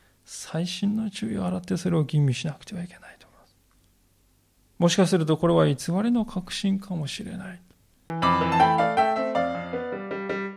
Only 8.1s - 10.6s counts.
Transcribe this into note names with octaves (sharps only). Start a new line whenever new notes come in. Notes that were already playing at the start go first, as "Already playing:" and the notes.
Already playing: E3
F2 B5 D6
E3
A5
A3 G5 B5
A3 D5 F5
A3 E5 G5
C4 E5
F2 D5 F5
F2
B3
G3
G3
G3